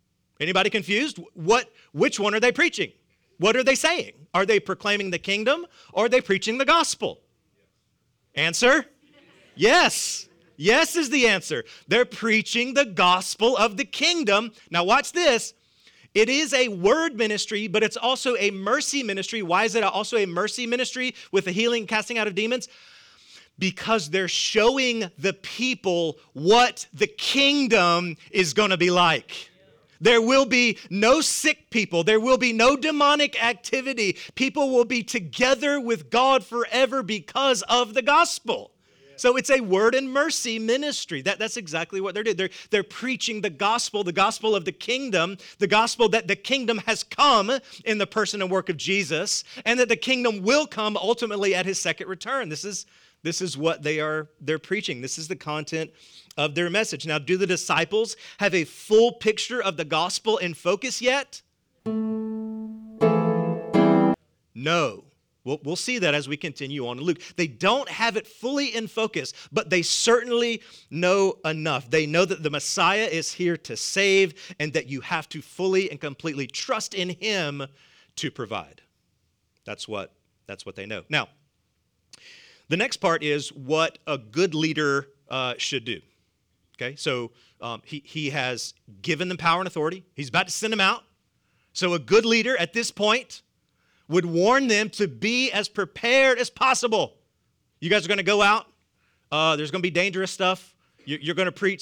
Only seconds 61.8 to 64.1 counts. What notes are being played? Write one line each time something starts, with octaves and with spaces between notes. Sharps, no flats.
A3
E3 F3 A3 G#4 A4
E3 G3 B3 C4 E4 G#4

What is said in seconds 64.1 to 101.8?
No. We'll, we'll see that as we continue on in Luke. They don't have it fully in focus, but they certainly know enough. They know that the Messiah is here to save and that you have to fully and completely trust in him to provide. That's what, that's what they know. Now, the next part is what a good leader uh, should do. Okay, so um, he, he has given them power and authority. He's about to send them out So, a good leader at this point would warn them to be as prepared as possible. You guys are going to go out, uh, there's going to be dangerous stuff. You're going to preach.